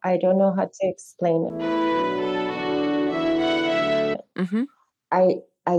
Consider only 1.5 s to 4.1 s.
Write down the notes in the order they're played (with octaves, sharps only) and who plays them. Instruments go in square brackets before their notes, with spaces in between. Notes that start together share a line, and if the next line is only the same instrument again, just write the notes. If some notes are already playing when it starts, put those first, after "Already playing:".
Already playing: [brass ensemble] E2 E3 A3 E4
[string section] B4
[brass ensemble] B2 F#3 D4
[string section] A4
[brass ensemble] E2 D3 F#3 D4 [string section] F#4
[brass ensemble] E2 D3 B3 E4 [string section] E5
[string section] F#5
[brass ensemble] D3 F#3 A3 [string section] E5